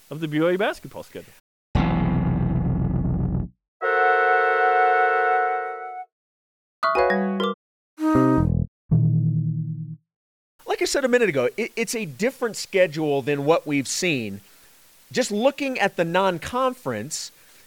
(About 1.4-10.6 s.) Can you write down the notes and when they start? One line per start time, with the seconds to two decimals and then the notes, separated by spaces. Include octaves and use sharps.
1.75 F1 B1 C3 E3
3.82 F#4 A4 A#4 C5 E5 F#5
6.83 E5 C#6 D#6 F6 F#6
6.95 F#4 B4 C#5 F5 G#5
7.10 G3 G#6
7.40 F#4 A#4 B4 D6
7.99 D#4
8.15 C3
8.38 E1
8.91 A#2 D#3 E3